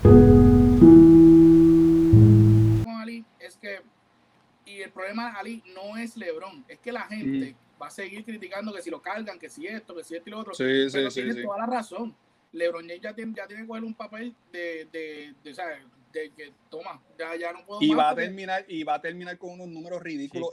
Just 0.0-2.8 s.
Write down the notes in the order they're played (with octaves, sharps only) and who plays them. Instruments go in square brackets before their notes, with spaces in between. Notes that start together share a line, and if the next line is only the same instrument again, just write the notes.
[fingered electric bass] F1 G#2 A3 [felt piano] B3 G#4
[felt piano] E3
[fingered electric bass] A2 G#3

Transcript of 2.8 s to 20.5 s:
con Ali es que y el problema de Ali no es LeBron, es que la gente mm. Va a seguir criticando que si lo cargan, que si esto, que si esto y lo otro. Sí, pero sí, tiene toda la razón. LeBron ya tiene, ya tiene que coger un papel de, de, de, de que toma, ya, ya no puedo y va a terminar y va a terminar con unos números ridículos